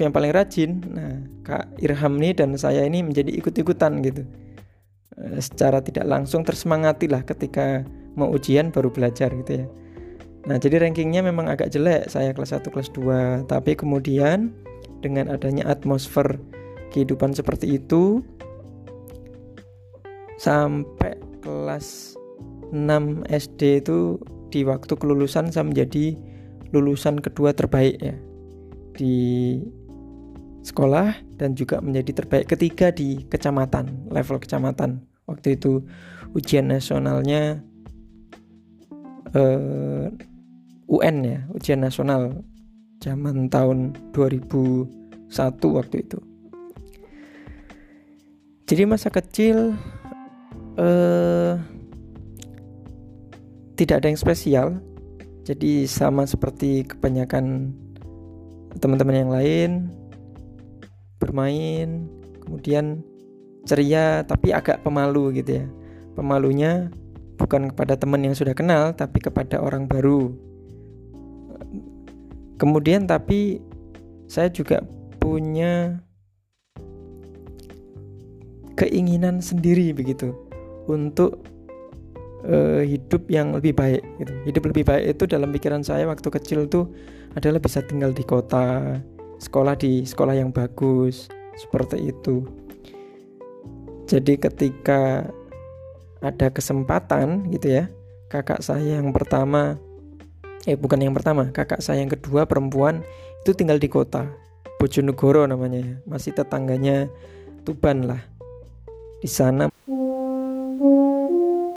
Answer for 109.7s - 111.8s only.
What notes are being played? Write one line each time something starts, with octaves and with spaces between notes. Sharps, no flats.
C4
C#4
F4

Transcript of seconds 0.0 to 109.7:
yang paling rajin, nah kak Irhamni dan saya ini menjadi ikut-ikutan gitu. Eh, secara tidak langsung tersemangati lah ketika mau ujian baru belajar gitu ya nah jadi rankingnya memang agak jelek saya kelas 1 kelas 2 tapi kemudian dengan adanya atmosfer kehidupan seperti itu sampai kelas 6 SD itu di waktu kelulusan saya menjadi lulusan kedua terbaik ya. Di sekolah dan juga menjadi terbaik ketiga di kecamatan level kecamatan. Waktu itu ujian nasionalnya eh, UN ya ujian nasional. Zaman tahun 2001 waktu itu. Jadi masa kecil uh, tidak ada yang spesial. Jadi sama seperti kebanyakan teman-teman yang lain bermain kemudian ceria tapi agak pemalu gitu ya. Pemalunya bukan kepada teman yang sudah kenal tapi kepada orang baru. Kemudian tapi saya juga punya keinginan sendiri begitu untuk uh, hidup yang lebih baik gitu. Hidup lebih baik itu dalam pikiran saya waktu kecil tuh adalah bisa tinggal di kota, sekolah di sekolah yang bagus, seperti itu. Jadi ketika ada kesempatan gitu ya, kakak saya yang pertama eh bukan yang pertama, kakak saya yang kedua perempuan itu tinggal di kota. Bojonegoro namanya ya, masih tetangganya Tuban lah. Di sana